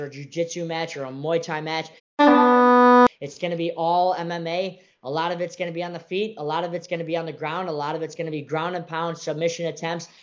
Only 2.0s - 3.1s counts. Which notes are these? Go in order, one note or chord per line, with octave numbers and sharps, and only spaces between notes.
D4
B3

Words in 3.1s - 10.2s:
It's going to be all MMA. A lot of it's going to be on the feet. A lot of it's going to be on the ground. A lot of it's going to be ground and pound submission attempts.